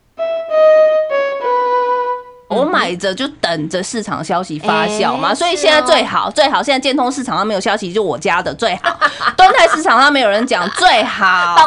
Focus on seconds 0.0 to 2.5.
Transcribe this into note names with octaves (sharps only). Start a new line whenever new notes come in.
E5
D#5
C#5
B4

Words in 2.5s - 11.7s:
我买着就等着市场消息发酵嘛。所以现在最好最好，现在建通市场上没有消息，就我家的最好。端泰市场上没有人讲最好报。